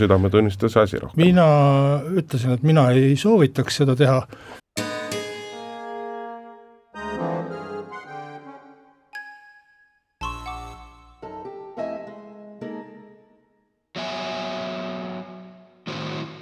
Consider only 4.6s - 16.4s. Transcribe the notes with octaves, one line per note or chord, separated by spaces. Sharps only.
D3 B3 D#5
G#4
A#3
D2 G#3 A#5 D#6 G6
D3 E3 F3 C4
G2 G#4 F6
F#5 C6
D3 G5
C#4
G#5 G#6
A#1 A5 C6 C#6 E6
F#5 D6
F#2 D#4 A4
G4
F2 A3 E4 D#5 E5 G#5
G#3
G#3 A#3 D#4 G#4 A4
F#3 B3 E5 G#5
A2 D#3 C4 E4 F#4